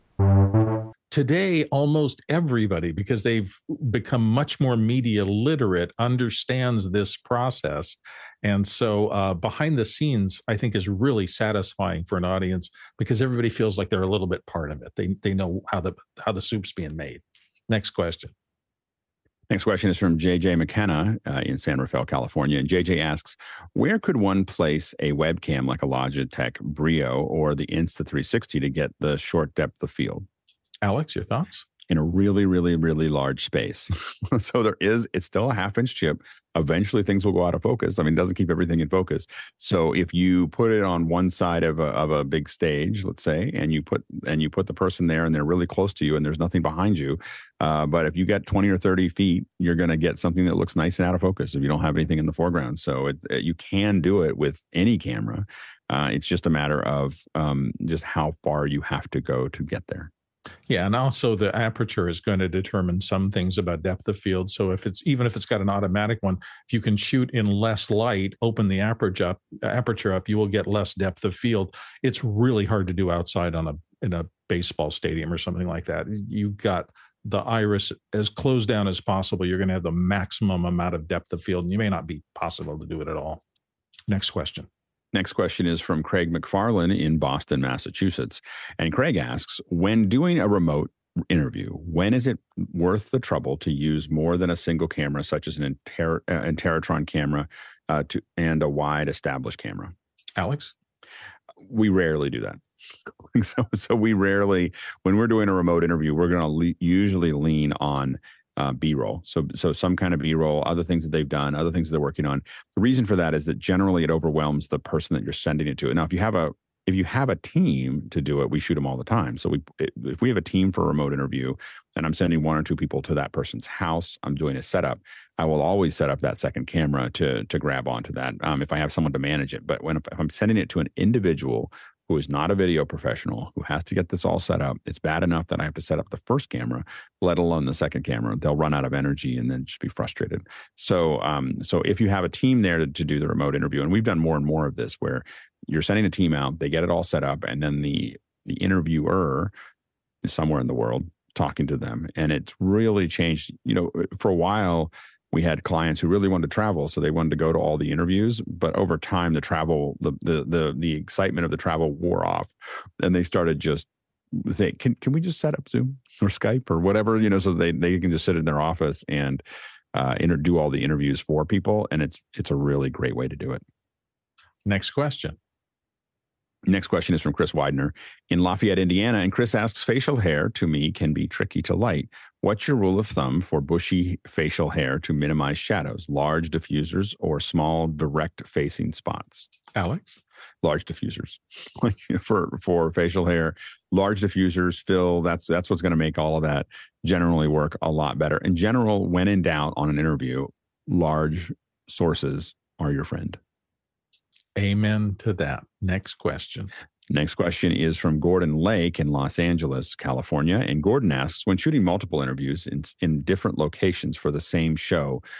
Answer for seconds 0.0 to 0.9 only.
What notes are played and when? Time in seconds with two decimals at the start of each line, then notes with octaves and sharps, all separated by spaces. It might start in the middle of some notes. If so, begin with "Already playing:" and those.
0.19 G2
0.54 A2
0.67 A2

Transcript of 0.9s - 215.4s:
today almost everybody because they've become much more media literate understands this process and so uh, behind the scenes i think is really satisfying for an audience because everybody feels like they're a little bit part of it they, they know how the how the soup's being made next question Next question is from JJ McKenna uh, in San Rafael, California. And JJ asks, where could one place a webcam like a Logitech Brio or the Insta360 to get the short depth of field? Alex, your thoughts? In a really, really, really large space. so there is, it's still a half inch chip. Eventually things will go out of focus. I mean, it doesn't keep everything in focus. So if you put it on one side of a, of a big stage, let's say, and you put, and you put the person there and they're really close to you and there's nothing behind you. Uh, but if you get 20 or 30 feet, you're going to get something that looks nice and out of focus if you don't have anything in the foreground. So it, it, you can do it with any camera. Uh, it's just a matter of um, just how far you have to go to get there. Yeah, and also the aperture is going to determine some things about depth of field. So if it's even if it's got an automatic one, if you can shoot in less light, open the aperture up, aperture up, you will get less depth of field. It's really hard to do outside on a in a baseball stadium or something like that. You got the iris as closed down as possible. You're going to have the maximum amount of depth of field, and you may not be possible to do it at all. Next question. Next question is from Craig McFarlane in Boston, Massachusetts. And Craig asks When doing a remote interview, when is it worth the trouble to use more than a single camera, such as an Inter- uh, camera uh, to, and a wide established camera? Alex? We rarely do that. so, so we rarely, when we're doing a remote interview, we're going to le- usually lean on uh, b-roll. So so some kind of b-roll other things that they've done other things that they're working on. The reason for that is that generally it overwhelms the person that you're sending it to. Now if you have a if you have a team to do it we shoot them all the time. So we if we have a team for a remote interview and i'm sending one or two people to that person's house i'm doing a setup i will always set up that second camera to to grab onto that um, if i have someone to manage it. But when if i'm sending it to an individual who is not a video professional, who has to get this all set up. It's bad enough that I have to set up the first camera, let alone the second camera. They'll run out of energy and then just be frustrated. So, um, so if you have a team there to, to do the remote interview, and we've done more and more of this, where you're sending a team out, they get it all set up, and then the the interviewer is somewhere in the world talking to them, and it's really changed. You know, for a while we had clients who really wanted to travel so they wanted to go to all the interviews but over time the travel the the the, the excitement of the travel wore off and they started just say can can we just set up zoom or skype or whatever you know so they they can just sit in their office and uh, inter- do all the interviews for people, and it's it's a really great way to do it. Next question. Next question is from Chris Widener in Lafayette, Indiana. And Chris asks Facial hair to me can be tricky to light. What's your rule of thumb for bushy facial hair to minimize shadows? Large diffusers or small direct facing spots? Alex? Large diffusers. Like for for facial hair, large diffusers fill that's that's what's going to make all of that generally work a lot better. In general, when in doubt on an interview, large sources are your friend. Amen to that. Next question. Next question is from Gordon Lake in Los Angeles, California. And Gordon asks When shooting multiple interviews in, in different locations for the same show,